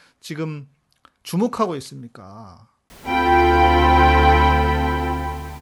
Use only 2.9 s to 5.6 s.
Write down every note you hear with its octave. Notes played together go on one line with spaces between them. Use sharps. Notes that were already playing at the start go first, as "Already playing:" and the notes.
D2 C4 F4 A4 G5 B5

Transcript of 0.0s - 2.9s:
지금 주목하고 있습니까?